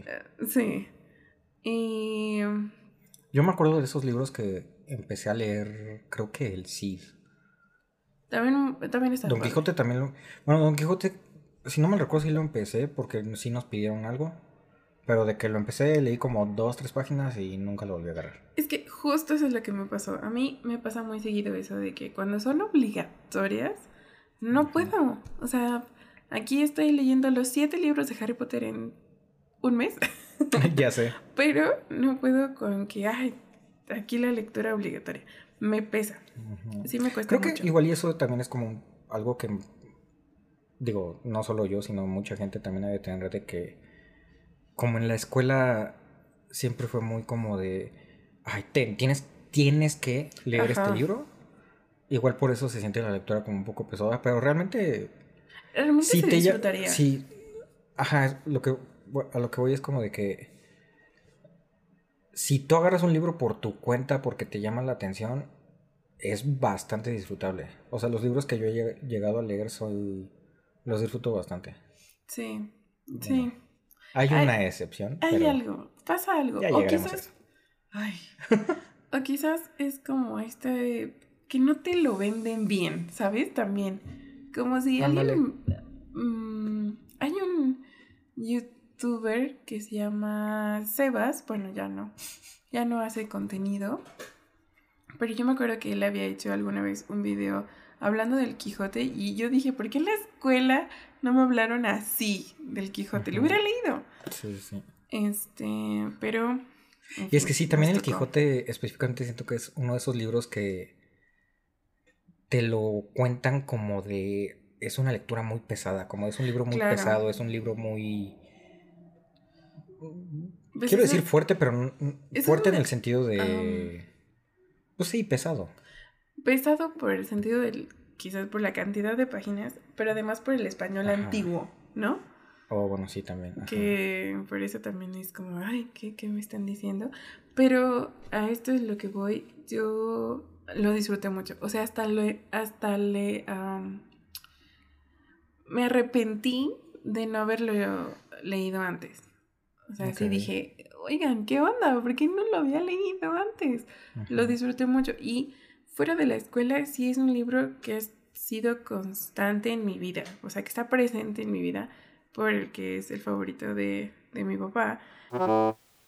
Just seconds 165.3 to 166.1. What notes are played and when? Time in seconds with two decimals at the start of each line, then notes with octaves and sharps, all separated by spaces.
165.32 B2
165.39 F#3
165.46 A2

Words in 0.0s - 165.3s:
Eh, Sí. Y... Yo me acuerdo de esos libros que empecé a leer, creo que El Cid. También, también está Don padre. Quijote también lo... Bueno, Don Quijote, si no me recuerdo, sí lo empecé porque sí nos pidieron algo. Pero de que lo empecé, leí como dos, tres páginas y nunca lo volví a agarrar. Es que justo eso es lo que me pasó. A mí me pasa muy seguido eso de que cuando son obligatorias, no puedo. O sea, aquí estoy leyendo los siete libros de Harry Potter en un mes, ya sé. pero no puedo con que, ay, aquí la lectura obligatoria. Me pesa. Sí me cuesta Creo que igual y eso también es como algo que, digo, no solo yo, sino mucha gente también debe tener de que, como en la escuela siempre fue muy como de, ay, ten, tienes, tienes que leer Ajá. este libro. Igual por eso se siente la lectura como un poco pesada, pero realmente Realmente sí se te disfrutaría. sí, ajá, lo que a lo que voy es como de que si tú agarras un libro por tu cuenta porque te llama la atención, es bastante disfrutable. O sea, los libros que yo he lleg- llegado a leer soy los disfruto bastante. Sí, sí. Hay Hay- una excepción, Hay pero algo, pasa algo. ya o quizás. Ay. o quizás es como este que no te lo venden bien, ¿sabes? También. Como si Ándale. alguien. mm, hay un youtuber que se llama Sebas. Bueno, ya no. Ya no hace contenido. Pero yo me acuerdo que él había hecho alguna vez un video hablando del Quijote. Y yo dije, ¿por qué en la escuela no me hablaron así del Quijote? Lo hubiera leído. Sí, sí. Este, pero. en Y es que sí, también el. Quijote específicamente siento que es uno de esos libros que te lo cuentan como de... Es una lectura muy pesada, como es un libro muy Claro. pesado, es un libro muy... Pues Quiero decir fuerte, pero fuerte en el sentido de... pues sí, pesado. Pesado por el sentido del. Quizás por la cantidad de páginas, pero además por el español Ajá. antiguo, ¿no? Oh, bueno, sí, también. ajá. Que por eso también es como, ay, ¿qué, ¿qué me están diciendo? Pero a esto es lo que voy. Yo lo disfruté mucho. O sea, hasta le. Hasta le me arrepentí de no haberlo leído antes. O sea, sí Ok. dije, oigan, ¿qué onda? ¿Por qué no lo había leído antes? Lo disfruté mucho. Y fuera de la escuela, sí es un libro que ha sido constante en mi vida. O sea, que está presente en mi vida por el que es el favorito de, de mi papá.